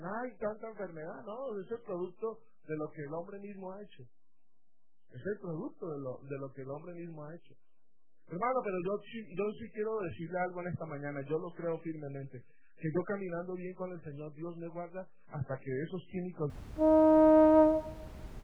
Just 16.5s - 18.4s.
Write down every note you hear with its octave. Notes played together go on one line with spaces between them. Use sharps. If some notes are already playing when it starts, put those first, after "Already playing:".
D#4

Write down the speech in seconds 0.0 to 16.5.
ay, tanta enfermedad. No, es el producto de lo que el hombre mismo ha hecho. Es el producto de lo, de lo que el hombre mismo ha hecho. Hermano, pero yo, yo sí quiero decirle algo en esta mañana, yo lo creo firmemente, que yo caminando bien con el Señor, Dios me guarda hasta que esos químicos